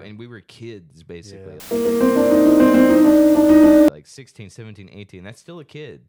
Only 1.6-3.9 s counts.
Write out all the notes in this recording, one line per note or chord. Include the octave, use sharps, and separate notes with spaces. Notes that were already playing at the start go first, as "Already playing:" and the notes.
A#3
A#3
C4
D4
D#4
D#4
C4
C4
D#4
D4
D4
D#4
D4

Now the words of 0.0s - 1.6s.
And we were kids basically, Yeah.